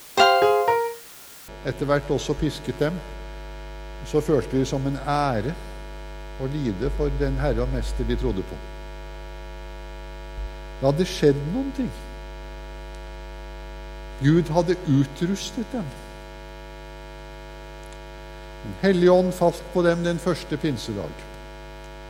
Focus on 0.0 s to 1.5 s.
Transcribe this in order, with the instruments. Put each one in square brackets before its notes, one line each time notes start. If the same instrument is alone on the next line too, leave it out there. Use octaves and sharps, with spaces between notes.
[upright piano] G4 [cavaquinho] C5 F5 C6
[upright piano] G#4
A#4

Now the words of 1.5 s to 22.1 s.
etter hvert også pisket dem, så følte de som en ære å lide for den Herre og Mester de trodde på. Det hadde skjedd noen ting. Gud hadde utrustet dem. Den hellige ånd falt på dem den første pinsedag.